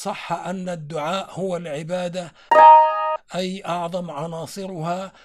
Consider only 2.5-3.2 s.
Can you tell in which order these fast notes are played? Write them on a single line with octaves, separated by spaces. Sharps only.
A#5 D#5 G#5